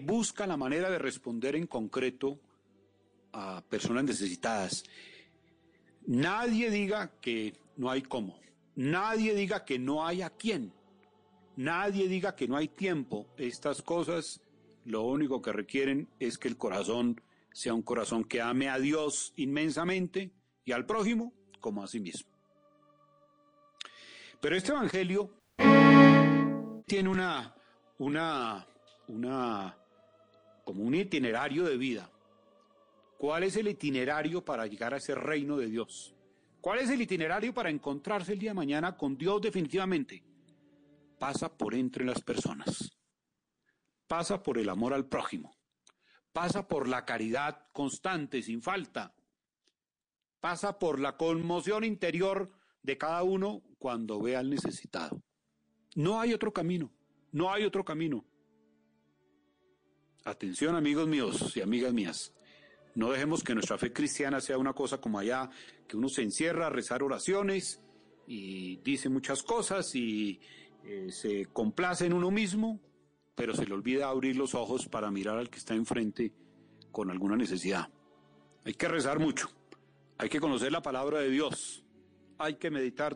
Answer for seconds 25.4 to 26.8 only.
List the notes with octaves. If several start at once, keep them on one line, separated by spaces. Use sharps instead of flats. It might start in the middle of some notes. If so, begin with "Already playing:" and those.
D#3 A3 C#4